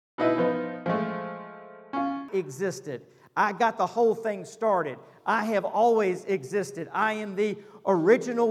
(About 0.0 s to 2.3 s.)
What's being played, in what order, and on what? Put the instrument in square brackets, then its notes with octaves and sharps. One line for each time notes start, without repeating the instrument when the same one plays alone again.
[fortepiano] B2 D#4 E4 B4
F3 B3 D#4
F3 G#3 A3
C#4 F4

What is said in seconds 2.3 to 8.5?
existed. I got the whole thing started. I have always existed. I am the original